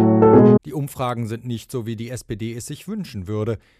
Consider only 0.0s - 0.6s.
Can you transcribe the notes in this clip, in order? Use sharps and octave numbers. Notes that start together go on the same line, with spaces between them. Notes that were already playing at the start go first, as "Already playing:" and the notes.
Already playing: A2 F#3 A3 F#4
A4
B2 G#3 G#4